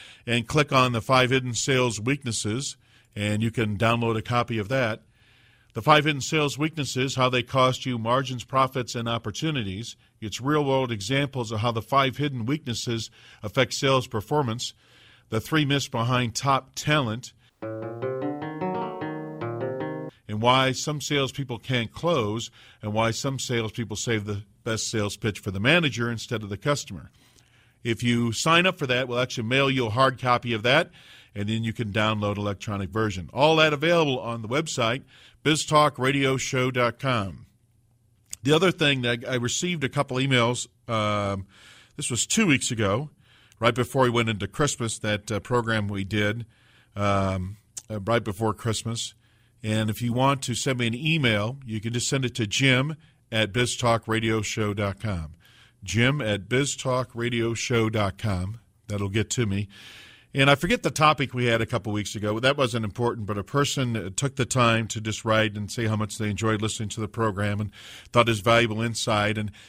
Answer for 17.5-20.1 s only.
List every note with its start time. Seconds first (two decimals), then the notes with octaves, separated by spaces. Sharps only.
17.62 A2
17.82 A#2
18.02 C3
18.22 D3
18.42 D#3
18.61 F#3
18.74 A#3
18.81 A3
19.01 D#3
19.41 A#2
19.61 C3
19.80 D#3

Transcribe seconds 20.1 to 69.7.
and why some salespeople can't close and why some salespeople save the best sales pitch for the manager instead of the customer. If you sign up for that, we'll actually mail you a hard copy of that, and then you can download electronic version. All that available on the website, biztalkradioshow.com. The other thing that I received a couple emails. Um, this was two weeks ago, right before we went into Christmas. That uh, program we did um, uh, right before Christmas. And if you want to send me an email, you can just send it to Jim at biztalkradioshow.com. Jim at biztalkradioshow.com. That'll get to me. And I forget the topic we had a couple weeks ago. That wasn't important, but a person took the time to just write and say how much they enjoyed listening to the program and thought it was valuable insight and